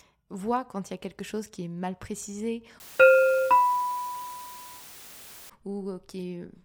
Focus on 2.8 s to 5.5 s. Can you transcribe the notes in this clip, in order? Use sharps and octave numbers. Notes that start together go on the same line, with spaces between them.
C5 F6 D#7 E7
B5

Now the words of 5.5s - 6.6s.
ou euh, qui est